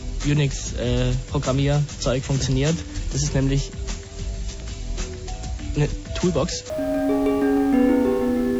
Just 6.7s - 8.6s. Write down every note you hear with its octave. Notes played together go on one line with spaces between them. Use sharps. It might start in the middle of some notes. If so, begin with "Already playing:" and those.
Already playing: D#5
C#4
C#4
G#4
G#4
C#4
C#4
B3 B4
E4
G4
B3
B3